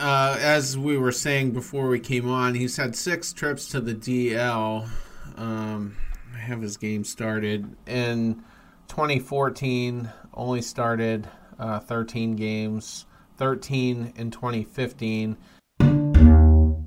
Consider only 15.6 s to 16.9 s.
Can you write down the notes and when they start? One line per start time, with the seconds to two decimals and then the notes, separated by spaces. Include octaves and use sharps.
15.80 D3
16.14 D#2